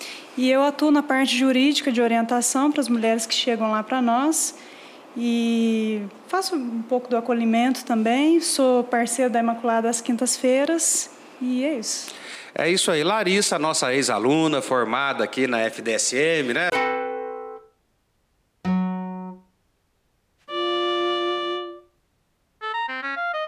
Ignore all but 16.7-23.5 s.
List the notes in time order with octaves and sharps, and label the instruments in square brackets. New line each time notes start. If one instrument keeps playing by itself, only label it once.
[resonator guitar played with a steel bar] C4 F#4 A4 B4
[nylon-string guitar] F#3 C#5
[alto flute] F4 [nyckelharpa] D5
[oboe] A4
A#5
C4
C#4
F5
D#5